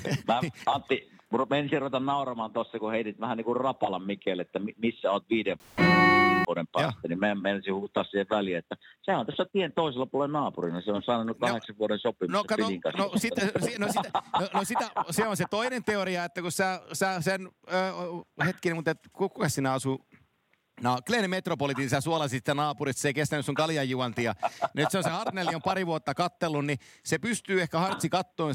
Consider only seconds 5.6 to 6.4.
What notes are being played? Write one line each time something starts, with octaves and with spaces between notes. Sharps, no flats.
G2 F3 F#4